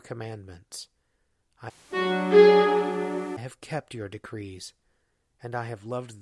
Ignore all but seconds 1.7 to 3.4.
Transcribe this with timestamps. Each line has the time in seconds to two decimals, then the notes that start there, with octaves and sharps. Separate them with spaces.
1.93 F#3 D4 F#4
2.34 G#4